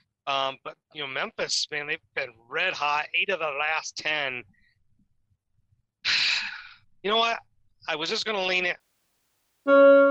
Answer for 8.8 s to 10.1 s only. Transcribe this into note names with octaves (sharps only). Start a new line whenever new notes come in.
C#4